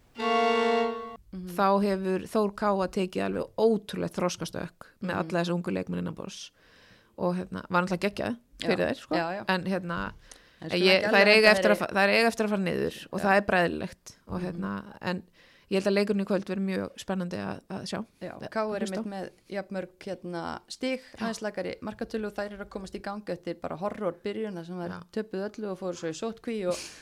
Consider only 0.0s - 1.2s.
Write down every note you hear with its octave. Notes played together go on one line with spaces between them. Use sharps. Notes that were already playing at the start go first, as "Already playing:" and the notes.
A3 A#3 F5 C#6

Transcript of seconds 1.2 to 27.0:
Mhm. þá hefur Þór Káa tekið alveg ótrúlega þróskastök með Mhm. alla þessu ungu leikmenn innan bors og hérna, var náttúrulega geggjað fyrir þeir sko, já, já. en hérna En ég, það, er alveg eiga að að, það er eiga eftir að fara niður og Já. Mhm. það er bræðilegt og hérna, en ég held að leikurinn í kvöld verið mjög spennandi að, að sjá. Já, Það- Ká er einmitt með jafnmörg hérna, stig, aðeins lagari markatölu og þær eru að komast í ganga eftir bara horror byrjun þar sem var Já. töpuð öllu og fóru svo í sótkví og